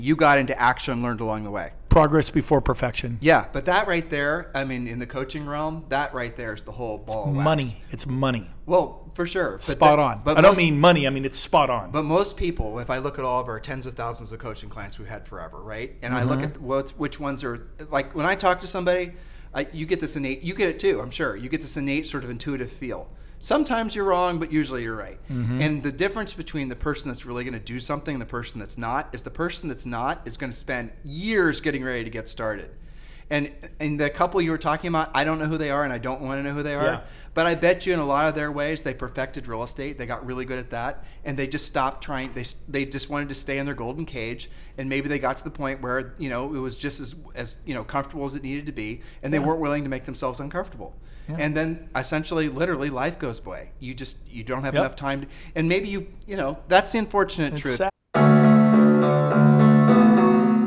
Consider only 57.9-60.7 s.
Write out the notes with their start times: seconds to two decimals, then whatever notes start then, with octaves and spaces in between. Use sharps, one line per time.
58.15 D2 A3 C#4
58.44 A3
58.73 D2
59.02 D3
59.31 D2
59.60 A3
59.88 A1 B3
60.17 F#3